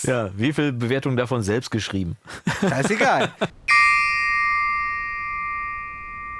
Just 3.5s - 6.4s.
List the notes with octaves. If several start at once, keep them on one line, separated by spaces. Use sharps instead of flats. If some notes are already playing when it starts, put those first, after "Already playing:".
D6 A#6 C7 D7 D#7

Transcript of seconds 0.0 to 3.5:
Ja, wie viel Bewertungen davon selbst geschrieben? Scheißegal.